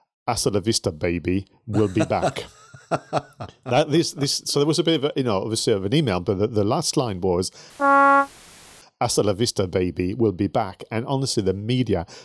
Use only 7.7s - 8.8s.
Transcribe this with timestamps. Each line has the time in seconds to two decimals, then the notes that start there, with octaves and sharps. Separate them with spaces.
7.81 C#4